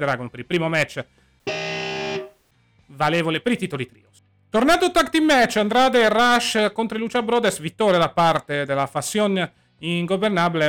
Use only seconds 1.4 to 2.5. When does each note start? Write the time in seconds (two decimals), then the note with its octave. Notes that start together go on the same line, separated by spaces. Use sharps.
1.47 G4 D#5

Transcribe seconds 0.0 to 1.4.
Dragon per il primo match